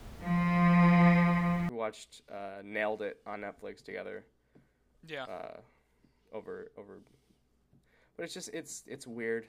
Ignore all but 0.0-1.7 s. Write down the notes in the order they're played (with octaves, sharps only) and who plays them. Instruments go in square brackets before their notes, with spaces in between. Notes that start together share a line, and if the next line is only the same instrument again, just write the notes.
[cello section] F3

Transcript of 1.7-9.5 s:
We watched uh, Nailed It on Netflix together Yeah. uh, over over. But it's just it's it's weird.